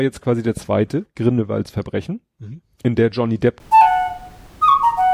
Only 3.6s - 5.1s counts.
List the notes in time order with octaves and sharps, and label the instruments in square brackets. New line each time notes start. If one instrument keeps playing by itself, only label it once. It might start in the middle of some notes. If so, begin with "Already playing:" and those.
[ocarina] A5
F#5
D#6
C#6
A#5
F#5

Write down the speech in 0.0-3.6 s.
jetzt quasi der zweite, Grindelwalds Verbrechen, Mhm. in der Johnny Depp